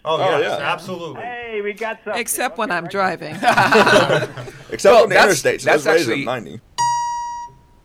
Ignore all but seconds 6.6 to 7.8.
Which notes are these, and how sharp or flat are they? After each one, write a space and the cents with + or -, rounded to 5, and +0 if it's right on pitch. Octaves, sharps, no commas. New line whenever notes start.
A#5 +40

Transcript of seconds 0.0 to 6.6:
Oh, Oh, yes, yeah. absolutely. Hey, we got something. Except when I'm right. driving. Except on the interstates, that's let's actually 90.